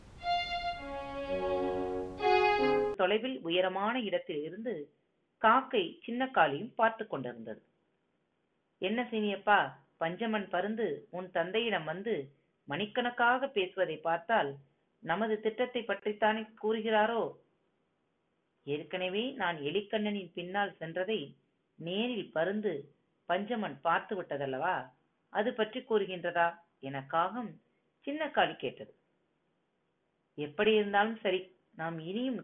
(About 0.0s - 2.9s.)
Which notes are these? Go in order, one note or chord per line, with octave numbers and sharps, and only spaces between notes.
F5
C#4
F#2
F#4 G#4
D3 C4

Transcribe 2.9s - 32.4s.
தொலைவில் உயரமான இடத்தில் இருந்து காக்கை சின்ன பார்த்து கொண்டிருந்தது. என்ன சீனியப்பா பஞ்சமன் பருந்து உன் தந்தையிடம் வந்து மணிக்கணக்காக பேசுவதை பார்த்தால் நமது திட்டத்தை பற்றித்தானே கூறுகிறாரோ? ஏற்கனவே நான் எலிக்கண்ணனின் பின்னால் சென்றதை நேரில் பருந்து பஞ்சமன் பார்த்து விட்டதல்லவா அது பற்றி கூறுகின்றதா? என காகம் சின்ன காளி கேட்டது. எப்படி இருந்தாலும் சரி நாம் இனியும்